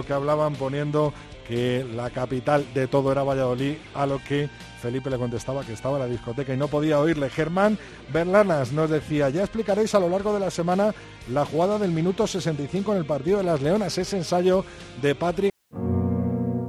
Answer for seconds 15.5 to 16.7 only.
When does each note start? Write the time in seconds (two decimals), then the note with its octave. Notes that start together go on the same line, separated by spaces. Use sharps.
15.73 F#2 B2 A#3